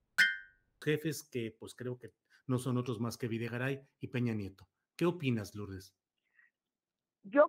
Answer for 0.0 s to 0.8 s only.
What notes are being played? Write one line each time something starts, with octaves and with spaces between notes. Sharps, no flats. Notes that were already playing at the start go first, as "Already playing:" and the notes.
F#6 G6 A6 A#6 C7 G7